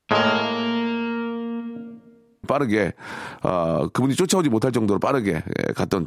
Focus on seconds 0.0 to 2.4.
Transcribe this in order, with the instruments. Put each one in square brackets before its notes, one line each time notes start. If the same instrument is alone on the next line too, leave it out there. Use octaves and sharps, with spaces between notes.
[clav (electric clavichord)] A2 G#3 [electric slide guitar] A#3 A#4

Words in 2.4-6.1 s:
빠르게, 아, 그분이 쫓아오지 못할 정도로 빠르게 예, 갔던